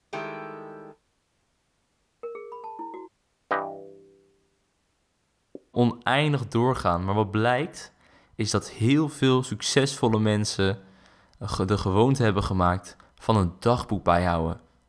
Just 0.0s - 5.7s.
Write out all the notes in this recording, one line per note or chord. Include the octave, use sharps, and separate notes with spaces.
D#3 G3 G#3 E4 G4 A4
A#4
G#4
B5
A5
E4
F#4
G2 E3 G4 D#5